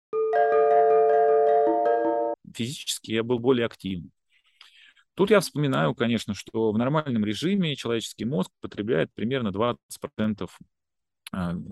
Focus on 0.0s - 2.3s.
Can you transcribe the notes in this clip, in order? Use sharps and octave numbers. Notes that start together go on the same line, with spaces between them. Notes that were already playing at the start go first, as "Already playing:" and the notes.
A4
D5 F5
A4
D5 F5
A4
D5 F5
A4
D5 F5
E4
A#4 D5 F5
E4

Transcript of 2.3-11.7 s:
физически я был более активным. Тут я вспоминаю, конечно, что в нормальном режиме человеческий мозг потребляет примерно 20% а,